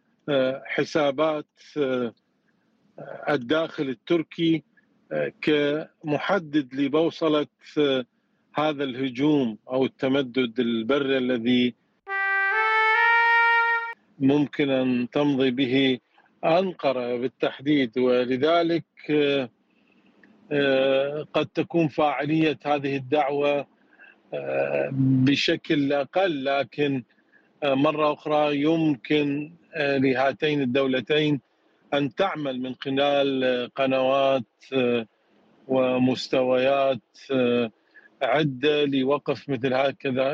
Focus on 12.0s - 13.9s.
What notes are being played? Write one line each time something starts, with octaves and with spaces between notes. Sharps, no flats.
G4
A4
A#4